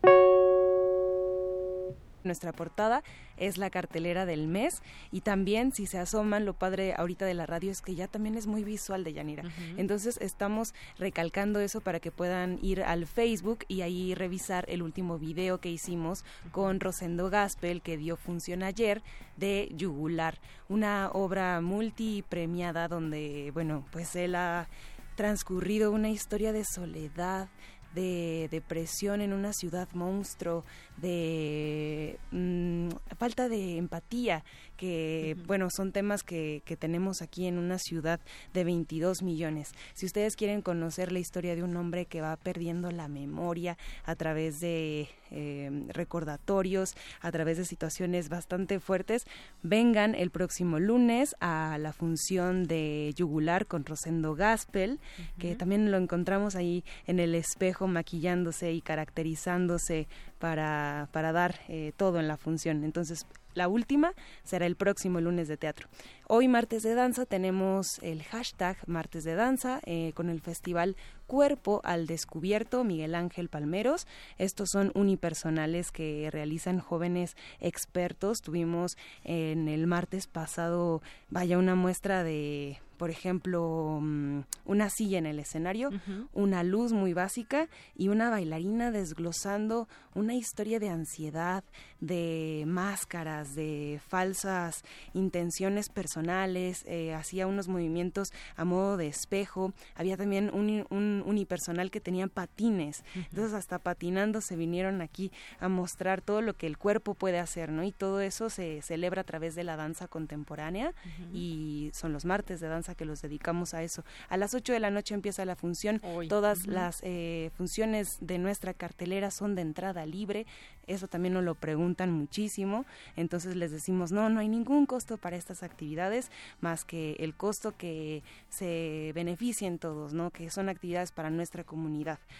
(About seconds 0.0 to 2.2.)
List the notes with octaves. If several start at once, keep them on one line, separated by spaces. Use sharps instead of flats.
F#4 C#5